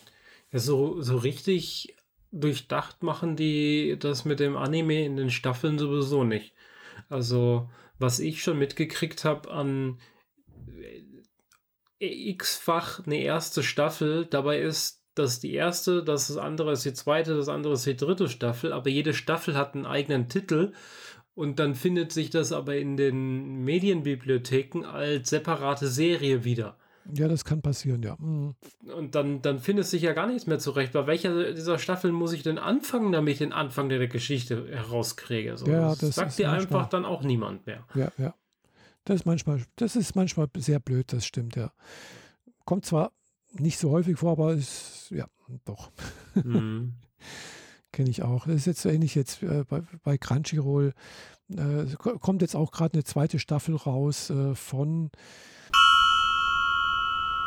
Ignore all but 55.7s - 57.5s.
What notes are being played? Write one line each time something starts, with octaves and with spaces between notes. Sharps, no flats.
C#6 E6 F6 E7 F#7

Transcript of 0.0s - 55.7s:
Ja, so, so richtig durchdacht machen die das mit dem Anime in den Staffeln sowieso nicht. Also, was ich schon mitgekriegt habe an äh, x-fach eine erste Staffel, dabei ist das die erste, das, das andere ist die zweite, das andere ist die dritte Staffel, aber jede Staffel hat einen eigenen Titel und dann findet sich das aber in den Medienbibliotheken als separate Serie wieder. Ja, das kann passieren, ja. Mhm. Und dann, dann findet sich ja gar nichts mehr zurecht. Bei welcher dieser Staffeln muss ich denn anfangen, damit ich den Anfang der Geschichte herauskriege? So, ja, das, das sagt dir manchmal, einfach dann auch niemand mehr. Ja, ja. Das ist manchmal, das ist manchmal sehr blöd, das stimmt, ja. Kommt zwar nicht so häufig vor, aber ja, doch. Mhm. Kenne ich auch. Das ist jetzt so ähnlich jetzt äh, bei, bei Crunchyroll. Äh, kommt jetzt auch gerade eine zweite Staffel raus äh, von